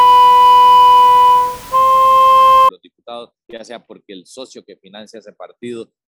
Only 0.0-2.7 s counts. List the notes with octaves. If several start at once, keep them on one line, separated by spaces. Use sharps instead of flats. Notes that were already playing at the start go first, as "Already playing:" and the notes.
Already playing: B4
C5